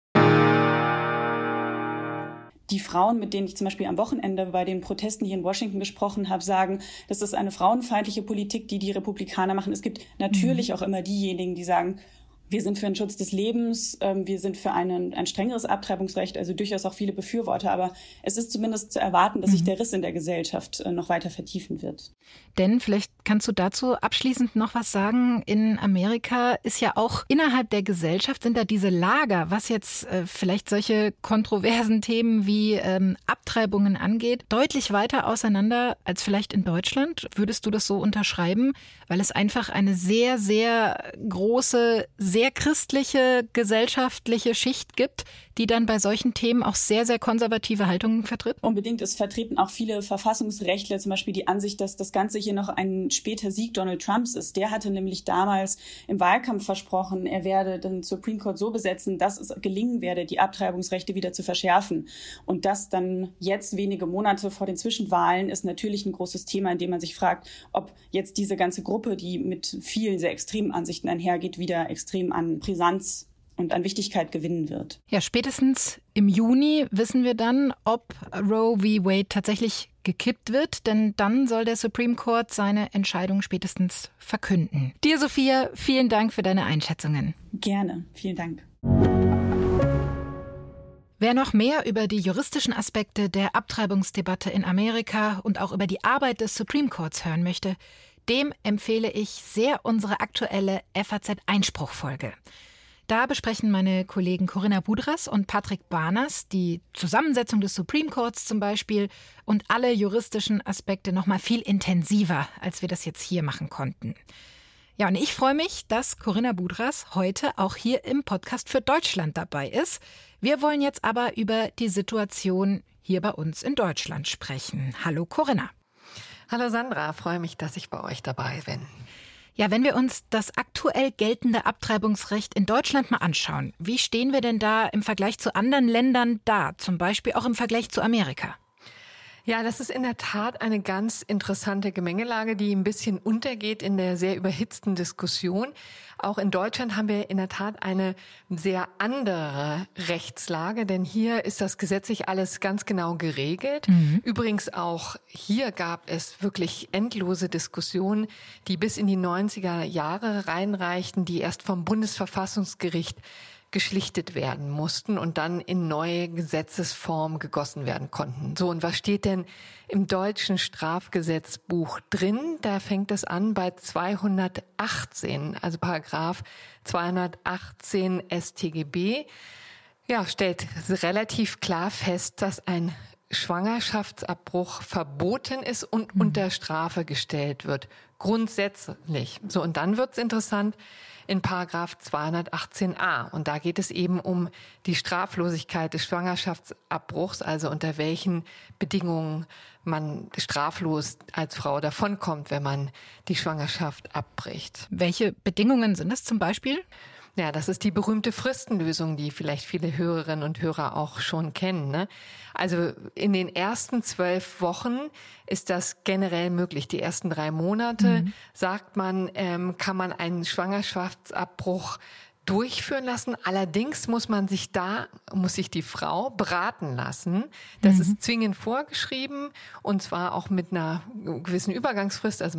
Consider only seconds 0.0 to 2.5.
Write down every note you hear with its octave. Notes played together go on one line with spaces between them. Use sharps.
A#2 D#3 G#3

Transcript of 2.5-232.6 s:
die Frauen, mit denen ich zum Beispiel am Wochenende bei den Protesten hier in Washington gesprochen habe, sagen, das ist eine frauenfeindliche Politik, die die Republikaner machen. Es gibt natürlich mhm. auch immer diejenigen, die sagen, wir sind für den Schutz des Lebens, ähm, wir sind für einen, ein strengeres Abtreibungsrecht, also durchaus auch viele Befürworter. Aber es ist zumindest zu erwarten, dass mhm. sich der Riss in der Gesellschaft äh, noch weiter vertiefen wird. Denn vielleicht kannst du dazu abschließend noch was sagen. In Amerika ist ja auch innerhalb der Gesellschaft sind da diese Lager, was jetzt äh, vielleicht solche kontroversen Themen wie ähm, Abtreibungen angeht, deutlich weiter auseinander als vielleicht in Deutschland. Würdest du das so unterschreiben? Weil es einfach eine sehr, sehr große, sehr christliche gesellschaftliche Schicht gibt, die dann bei solchen Themen auch sehr, sehr konservative Haltungen vertritt? Unbedingt. Es vertreten auch viele Verfassungsrechtler zum Beispiel die Ansicht, dass das Ganze hier noch ein später Sieg Donald Trumps ist. Der hatte nämlich damals im Wahlkampf versprochen, er werde den Supreme Court so besetzen, dass es gelingen werde, die Abtreibungsrechte wieder zu verschärfen. Und das dann jetzt wenige Monate vor den Zwischenwahlen ist natürlich ein großes Thema, in dem man sich fragt, ob jetzt diese ganze Gruppe, die mit vielen sehr extremen Ansichten einhergeht, wieder extrem an Brisanz und an Wichtigkeit gewinnen wird. Ja, spätestens im Juni wissen wir dann, ob Roe v. Wade tatsächlich gekippt wird, denn dann soll der Supreme Court seine Entscheidung spätestens verkünden. Dir, Sophia, vielen Dank für deine Einschätzungen. Gerne, vielen Dank. Wer noch mehr über die juristischen Aspekte der Abtreibungsdebatte in Amerika und auch über die Arbeit des Supreme Courts hören möchte, dem empfehle ich sehr unsere aktuelle FAZ Einspruchfolge. Da besprechen meine Kollegen Corinna Budras und Patrick Barners die Zusammensetzung des Supreme Courts zum Beispiel und alle juristischen Aspekte noch mal viel intensiver, als wir das jetzt hier machen konnten. Ja, und ich freue mich, dass Corinna Budras heute auch hier im Podcast für Deutschland dabei ist. Wir wollen jetzt aber über die Situation hier bei uns in Deutschland sprechen. Hallo Corinna. Hallo Sandra, freue mich, dass ich bei euch dabei bin. Ja, wenn wir uns das aktuell geltende Abtreibungsrecht in Deutschland mal anschauen, wie stehen wir denn da im Vergleich zu anderen Ländern da, zum Beispiel auch im Vergleich zu Amerika? Ja, das ist in der Tat eine ganz interessante Gemengelage, die ein bisschen untergeht in der sehr überhitzten Diskussion. Auch in Deutschland haben wir in der Tat eine sehr andere Rechtslage, denn hier ist das gesetzlich alles ganz genau geregelt. Mhm. Übrigens auch hier gab es wirklich endlose Diskussionen, die bis in die 90er Jahre reinreichten, die erst vom Bundesverfassungsgericht geschlichtet werden mussten und dann in neue Gesetzesform gegossen werden konnten. So, und was steht denn im deutschen Strafgesetzbuch drin? Da fängt es an bei 218, also Paragraph 218 StGB. Ja, stellt relativ klar fest, dass ein Schwangerschaftsabbruch verboten ist und mhm. unter Strafe gestellt wird. Grundsätzlich. So, und dann wird's interessant in Paragraph 218a. Und da geht es eben um die Straflosigkeit des Schwangerschaftsabbruchs, also unter welchen Bedingungen man straflos als Frau davonkommt, wenn man die Schwangerschaft abbricht. Welche Bedingungen sind das zum Beispiel? Ja, das ist die berühmte Fristenlösung, die vielleicht viele Hörerinnen und Hörer auch schon kennen. Ne? Also in den ersten zwölf Wochen ist das generell möglich. Die ersten drei Monate, mhm. sagt man, ähm, kann man einen Schwangerschaftsabbruch durchführen lassen. Allerdings muss man sich da, muss sich die Frau beraten lassen. Das mhm. ist zwingend vorgeschrieben und zwar auch mit einer gewissen Übergangsfrist. Also